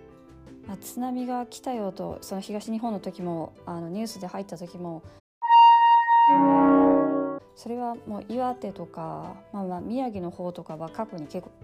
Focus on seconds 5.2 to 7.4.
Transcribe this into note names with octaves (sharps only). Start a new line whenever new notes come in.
A#5
F#2 D#3 F#3 C#4